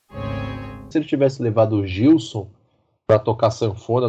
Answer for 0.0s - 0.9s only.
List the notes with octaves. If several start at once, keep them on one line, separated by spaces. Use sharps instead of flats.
G#1 D2 C#3 C4 G#4 C#5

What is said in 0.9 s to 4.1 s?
se ele tivesse levado o Gilson para tocar sanfona